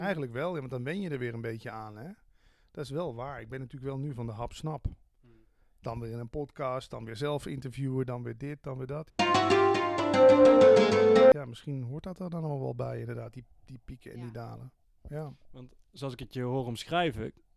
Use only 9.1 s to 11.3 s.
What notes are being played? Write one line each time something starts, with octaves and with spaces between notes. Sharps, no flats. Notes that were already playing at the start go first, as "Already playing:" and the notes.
D#4 F4
E4 F#4
F4 G4
D#4 F4
D4 E4
C4 D4
C4 D4
A#3 C4
A3 B3
G#3 A#3
A3 B3
A#3 C4